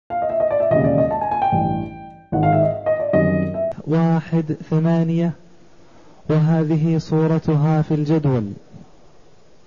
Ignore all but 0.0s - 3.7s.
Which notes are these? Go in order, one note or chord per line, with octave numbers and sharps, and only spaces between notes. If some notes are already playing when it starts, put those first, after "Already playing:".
F5
D#5
E5
D#5
D5
E5
E1 D#2 C#3 D#5
D5
D#5
A5
G#5
G#5
G5
A1 G2 E3
G#1 G#2 D#3 F#5
F5
E5
D#5
D#5
D5
F#2 D#3 G3 C4 D#5
E5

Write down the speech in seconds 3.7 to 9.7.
واحد ثمانية وهذه صورتها في الجدول.